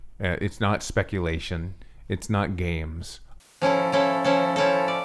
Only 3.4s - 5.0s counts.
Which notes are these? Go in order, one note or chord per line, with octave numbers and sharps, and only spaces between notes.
F3 C#4 E4 A4
F3 C#4 E4 A4
F3 C#4 E4 A4
F3 C#4 E4 A4
D5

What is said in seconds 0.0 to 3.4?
Uh, it's not speculation. It's not games.